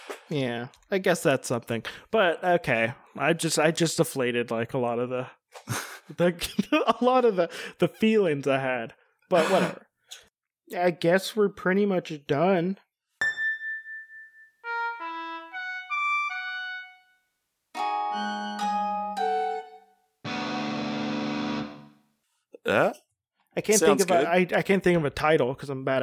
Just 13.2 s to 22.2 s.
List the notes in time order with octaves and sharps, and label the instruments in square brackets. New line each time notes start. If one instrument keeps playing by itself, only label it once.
[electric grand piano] A6
[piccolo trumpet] A#4
E4
F#5
D6
F#5
[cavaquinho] D#4 F#4 G#4
[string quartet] G#3 F#6 G6
[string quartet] G3 [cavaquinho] D#5 G#5 D#6
[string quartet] A4 F#5 [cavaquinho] G5
[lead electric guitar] D2 B3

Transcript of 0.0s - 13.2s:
yeah, I guess that's something. But okay, I just I just deflated like a lot of the the a lot of the the feelings I had. But whatever. I guess we're pretty much done.